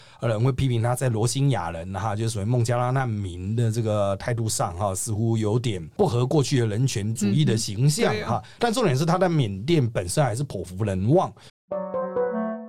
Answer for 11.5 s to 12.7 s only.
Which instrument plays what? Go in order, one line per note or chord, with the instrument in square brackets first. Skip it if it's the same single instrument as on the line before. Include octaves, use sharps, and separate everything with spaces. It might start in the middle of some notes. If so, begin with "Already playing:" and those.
[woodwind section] F#3 [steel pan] D5
[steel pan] C5
[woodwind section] F#3
[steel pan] B4
[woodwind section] A3